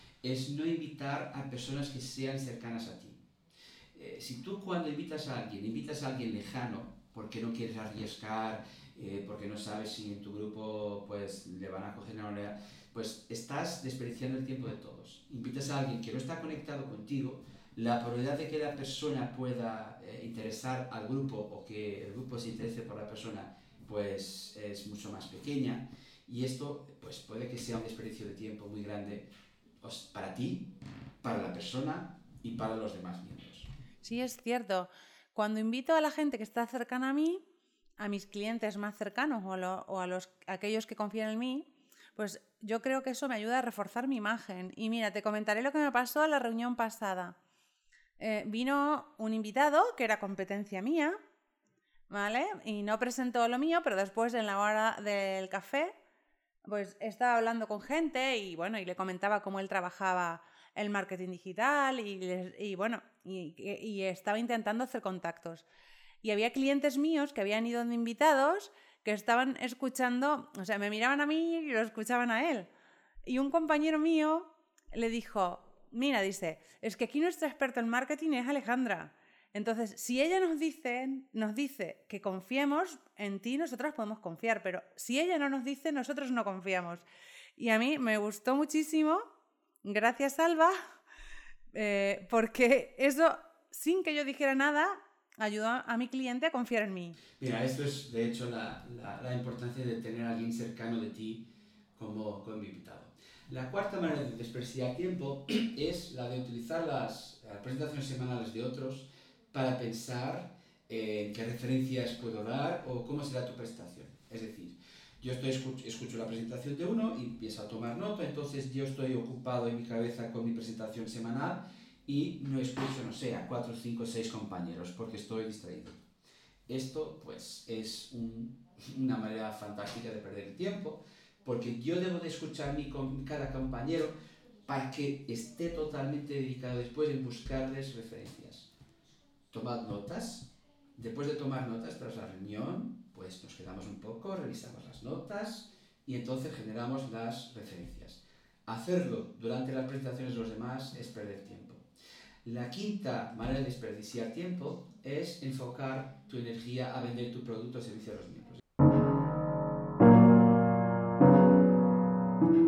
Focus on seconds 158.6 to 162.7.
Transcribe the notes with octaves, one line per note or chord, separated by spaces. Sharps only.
F#1 F#2 D#3
A#2 F#3 A#3
F#2 C#3 F#3 B3
E3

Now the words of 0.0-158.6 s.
Es no invitar a personas que sean cercanas a ti. Eh, si tú cuando invitas a alguien, invitas a alguien lejano, porque no quieres arriesgar, eh, porque no sabes si en tu grupo pues le van a coger una pues estás desperdiciando el tiempo de todos. Invitas a alguien que no está conectado contigo, la probabilidad de que la persona pueda eh, interesar al grupo o que el grupo se interese por la persona pues es mucho más pequeña y esto pues puede que sea un desperdicio de tiempo muy grande para ti, para la persona y para los demás miembros. Sí, es cierto. Cuando invito a la gente que está cercana a mí, a mis clientes más cercanos o a, los, aquellos que confían en mí, pues yo creo que eso me ayuda a reforzar mi imagen. Y mira, te comentaré lo que me pasó en la reunión pasada. Eh, vino un invitado que era competencia mía, ¿vale? Y no presentó lo mío, pero después en la hora del café, pues estaba hablando con gente y bueno, y le comentaba cómo él trabajaba el marketing digital y, bueno, y, estaba intentando hacer contactos. Y había clientes míos que habían ido de invitados que estaban escuchando, o sea, me miraban a mí y lo escuchaban a él. Y un compañero mío le dijo, mira, dice, es que aquí nuestra experta en marketing es Alejandra. Entonces, si ella nos dice, nos dice que confiemos en ti, nosotros podemos confiar, pero si ella no nos dice, nosotros no confiamos. Y a mí me gustó muchísimo, gracias Alba, eh, porque eso, sin que yo dijera nada, ayudó a mi cliente a confiar en mí. Mira, esto es de hecho la, la, importancia de tener a alguien cercano de ti como, como invitado. La cuarta manera de despreciar tiempo es la de utilizar las presentaciones semanales de otros para pensar en qué referencias puedo dar o cómo será tu prestación. Es decir, yo estoy, escucho, la presentación de uno y empiezo a tomar nota, entonces yo estoy ocupado en mi cabeza con mi presentación semanal y no escucho, no sé, a cuatro, cinco, seis compañeros porque estoy distraído. Esto, pues, es una manera fantástica de perder el tiempo, porque yo debo de escuchar mi, cada compañero para que esté totalmente dedicado después en buscarles referencias tomad notas. Después de tomar notas tras la reunión, pues nos quedamos un poco, revisamos las notas y entonces generamos las referencias. Hacerlo durante las presentaciones de los demás es perder tiempo. La quinta manera de desperdiciar tiempo es enfocar tu energía a vender tu producto o servicio a los miembros.